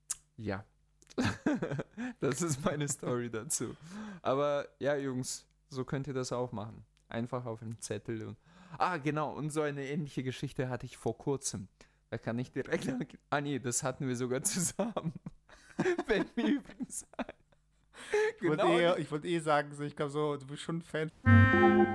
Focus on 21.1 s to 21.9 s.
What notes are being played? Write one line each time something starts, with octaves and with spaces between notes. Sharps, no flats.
G2 A#3 C4
G#3 F4 G5